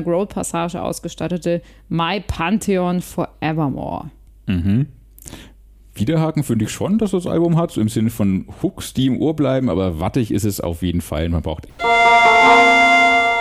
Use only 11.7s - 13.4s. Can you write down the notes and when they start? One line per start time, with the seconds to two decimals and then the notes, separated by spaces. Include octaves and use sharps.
11.84 A#3 F5
12.05 A#3
12.25 A3
12.41 A#3 C4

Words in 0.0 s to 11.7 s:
Growl-Passage ausgestattete My Pantheon Forevermore. Mhm. Widerhaken finde ich schon, dass das Album hat, so im Sinne von Hooks, die im Ohr bleiben, aber wattig ist es auf jeden Fall. Man braucht